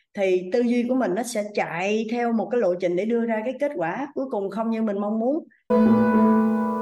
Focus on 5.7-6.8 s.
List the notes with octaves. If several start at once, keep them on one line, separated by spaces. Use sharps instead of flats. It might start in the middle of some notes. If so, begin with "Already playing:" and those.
Already playing: A3 B4
A#2
A3